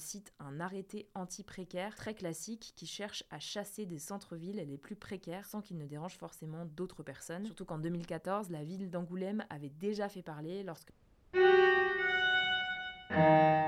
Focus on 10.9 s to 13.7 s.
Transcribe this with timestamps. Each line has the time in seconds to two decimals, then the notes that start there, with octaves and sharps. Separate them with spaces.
11.34 F#4 G4
12.00 F#5
13.11 D#3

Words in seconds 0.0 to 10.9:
cite, un arrêté anti-précaire très classique qui cherche à chasser des centres-villes les plus précaires sans qu'ils ne dérangent forcément d'autres personnes. Surtout qu'en 2014, la ville d'Angoulême avait déjà fait parler lorsque